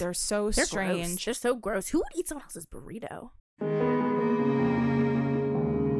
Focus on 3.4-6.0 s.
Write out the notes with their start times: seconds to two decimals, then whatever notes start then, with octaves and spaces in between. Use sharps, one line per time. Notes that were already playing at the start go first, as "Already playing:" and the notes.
3.61 D#3 G#3
3.80 B3
4.01 G#3
4.19 A#3 B3
4.39 C#3
4.58 F2
4.78 C#3
4.97 G#3
5.15 C#3
5.35 C#3 G#3
5.55 D#2
5.74 C#3